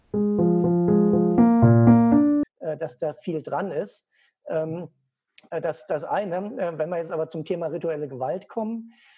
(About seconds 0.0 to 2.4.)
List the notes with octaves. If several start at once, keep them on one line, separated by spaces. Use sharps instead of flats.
G#3
F3
F3
G#3
F3
A#3
A#2
A#3
D4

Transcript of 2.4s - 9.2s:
äh, dass da viel dran ist. Ähm, äh, das das eine. Äh, wenn wir jetzt aber zum Thema rituelle Gewalt kommen,